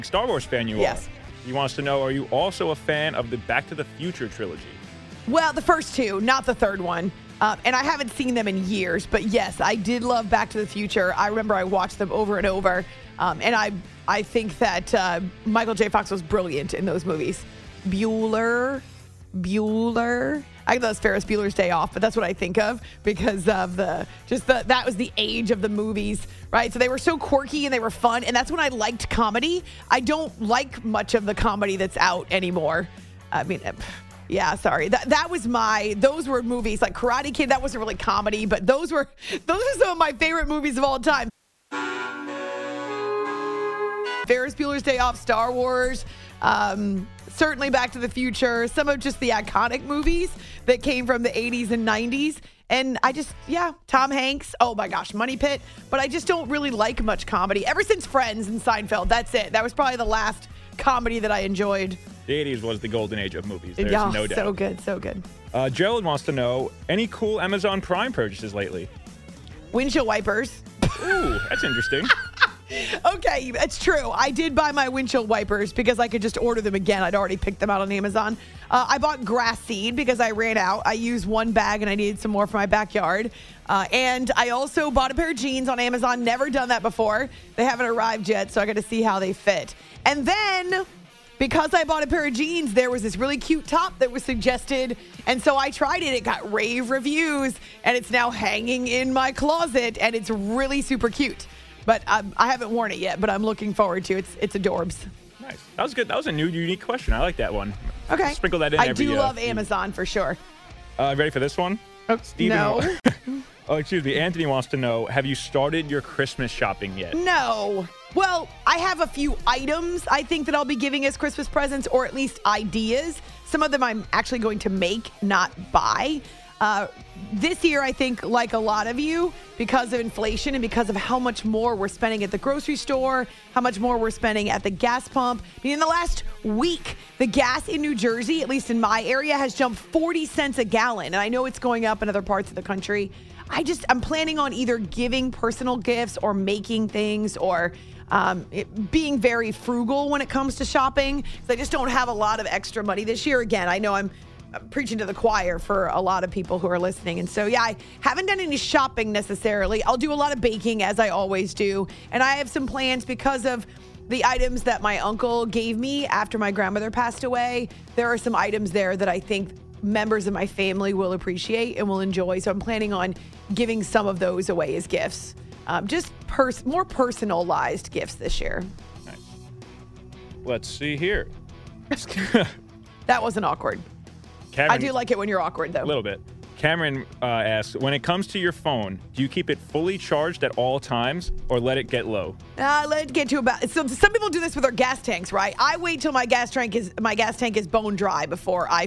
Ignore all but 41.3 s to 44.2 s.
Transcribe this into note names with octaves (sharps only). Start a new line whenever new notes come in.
G2 B2 D4 F6
B2 C#5
G#4
C6
A2 D3 G#4
B3 D#4 B4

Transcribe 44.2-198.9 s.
Ferris Bueller's Day Off, Star Wars, um, certainly Back to the Future. Some of just the iconic movies that came from the 80s and 90s. And I just, yeah, Tom Hanks. Oh my gosh, Money Pit. But I just don't really like much comedy. Ever since Friends and Seinfeld, that's it. That was probably the last comedy that I enjoyed. The 80s was the golden age of movies. There's yeah, no doubt. so good, so good. Uh, Gerald wants to know any cool Amazon Prime purchases lately? Windshield wipers. Ooh, that's interesting. okay, it's true. I did buy my windshield wipers because I could just order them again. I'd already picked them out on Amazon. Uh, I bought grass seed because I ran out. I used one bag and I needed some more for my backyard. Uh, and I also bought a pair of jeans on Amazon. Never done that before. They haven't arrived yet, so I got to see how they fit. And then because I bought a pair of jeans, there was this really cute top that was suggested. And so I tried it. It got rave reviews and it's now hanging in my closet and it's really super cute. But um, I haven't worn it yet, but I'm looking forward to it. It's, it's adorbs. Nice. That was good. That was a new, unique question. I like that one. Okay. Sprinkle that in I every, do uh, love few- Amazon for sure. Uh, ready for this one? Oh, Steven, no. oh, excuse me. Anthony wants to know Have you started your Christmas shopping yet? No. Well, I have a few items I think that I'll be giving as Christmas presents, or at least ideas. Some of them I'm actually going to make, not buy. Uh, this year, I think, like a lot of you, because of inflation and because of how much more we're spending at the grocery store, how much more we're spending at the gas pump. I mean, in the last week, the gas in New Jersey, at least in my area, has jumped 40 cents a gallon. And I know it's going up in other parts of the country. I just, I'm planning on either giving personal gifts or making things or um, it- being very frugal when it comes to shopping. I just don't have a lot of extra money this year. Again, I know I'm preaching to the choir for a lot of people who are listening. And so, yeah, I haven't done any shopping necessarily. I'll do a lot of baking as I always do. And I have some plans because of the items that my uncle gave me after my grandmother passed away. There are some items there that I think members of my family will appreciate and will enjoy. So I'm planning on giving some of those away as gifts. Um, just pers- more personalized gifts this year. Let's see here. That wasn't awkward. Cameron, I do like it when you're awkward, though. a little bit. Cameron uh, asks, when it comes to your phone, do you keep it fully charged at all times or let it get low? Uh, let it get to about. So some people do this with their gas tanks, right? I wait till my gas tank is my gas tank is bone dry before I